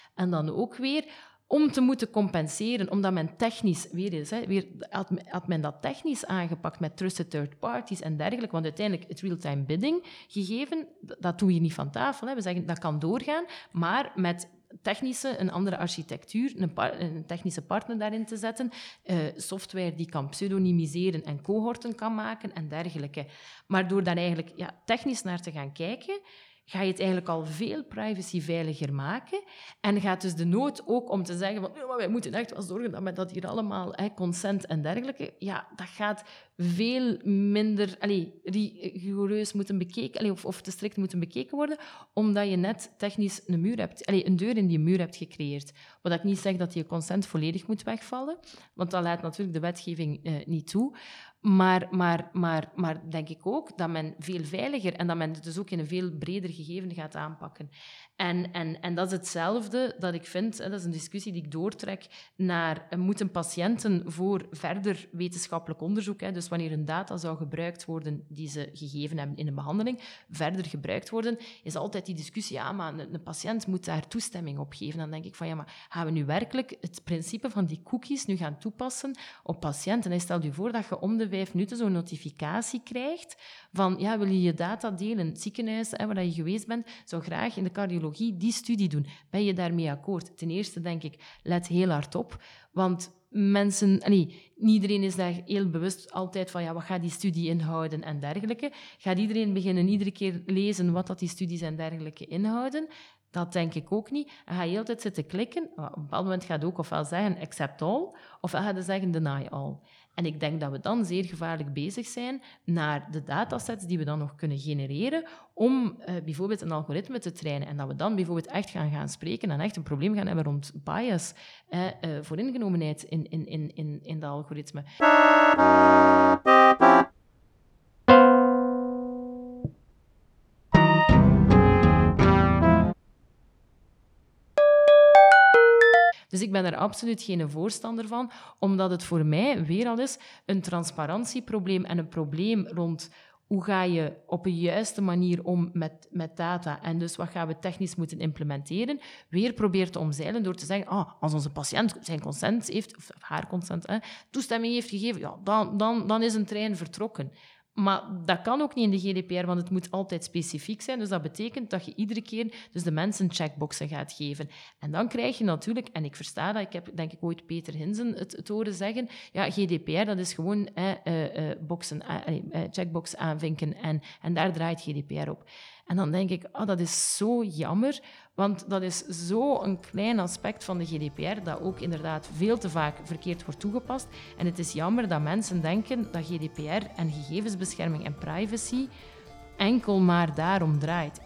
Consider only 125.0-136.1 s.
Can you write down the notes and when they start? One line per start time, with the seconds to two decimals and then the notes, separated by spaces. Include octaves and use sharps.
125.01 D4 D#4 C#5 E5
125.57 F#2 C#4 D#4
126.46 C4 G4 D#5
126.81 F3 C4 C#4 E4 G4
128.08 B3 C5 F5
130.74 D#3 E3 F#3 D#5 A#5
131.09 G#1 E2 C3 E3 G3 B3
131.50 F#1 B1 F#2 A#2 C4 G#4
131.83 D#2
132.19 E2 A2 C3 G3
132.61 F3 G#3 E4
134.58 D5
134.88 D5
135.15 G5
135.32 F#6
135.54 A#4
135.81 A6
135.94 F5